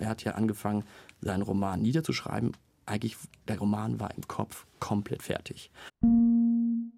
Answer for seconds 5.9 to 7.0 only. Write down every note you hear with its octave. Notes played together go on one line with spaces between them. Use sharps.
A#3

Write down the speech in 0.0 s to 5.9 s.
Er hat ja angefangen, seinen Roman niederzuschreiben eigentlich der Roman war im Kopf komplett fertig.